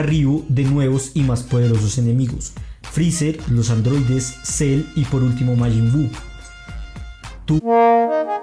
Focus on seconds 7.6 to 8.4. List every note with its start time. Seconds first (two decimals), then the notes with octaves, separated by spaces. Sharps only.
7.62 A#3
8.06 D#4
8.26 G#4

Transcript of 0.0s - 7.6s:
arribo de nuevos y más poderosos enemigos, Freezer, los androides, Cell y por último Majin Buu. Tuvo